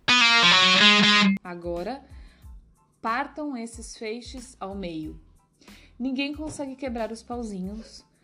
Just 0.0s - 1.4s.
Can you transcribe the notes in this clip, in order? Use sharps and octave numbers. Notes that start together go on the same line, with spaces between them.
B3
A#3
F3
F#3
G#3
G#3